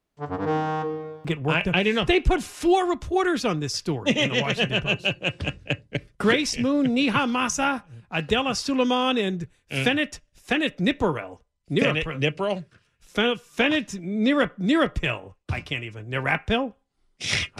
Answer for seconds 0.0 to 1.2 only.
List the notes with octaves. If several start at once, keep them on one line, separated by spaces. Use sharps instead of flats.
D3
F#2
G2
D#3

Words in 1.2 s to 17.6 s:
get worked I- up? I don't know. They put four reporters on this story in the Washington Post. Grace Moon, Niha Masa, Adela Suliman, and uh. Fenit Fenit Nipperel. Fenit Nirappil. Nipperl? Fen- Fenit Nirap, Nirappil. I can't even. Nirappil?